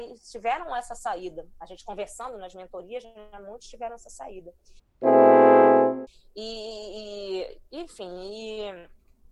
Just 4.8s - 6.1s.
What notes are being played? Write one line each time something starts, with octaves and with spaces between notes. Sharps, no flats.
B2 A3 C4 E4 G#4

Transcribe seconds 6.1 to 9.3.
E, e enfim, e